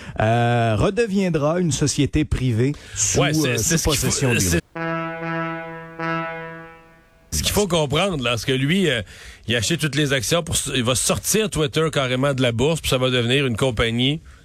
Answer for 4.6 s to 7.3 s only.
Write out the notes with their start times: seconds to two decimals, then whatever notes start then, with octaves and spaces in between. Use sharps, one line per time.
4.76 E3
5.22 E3
5.99 E3